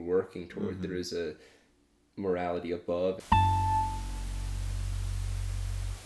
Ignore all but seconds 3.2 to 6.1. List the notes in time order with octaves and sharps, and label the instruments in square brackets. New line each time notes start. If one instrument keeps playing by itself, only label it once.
[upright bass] F#1 [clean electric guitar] A5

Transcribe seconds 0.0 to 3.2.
working toward. There is a morality above